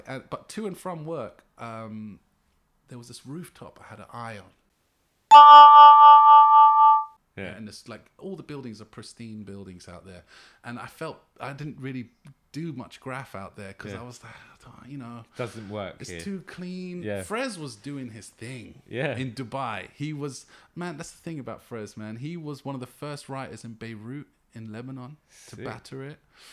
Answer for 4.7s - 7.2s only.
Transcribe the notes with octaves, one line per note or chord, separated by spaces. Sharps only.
A5 D6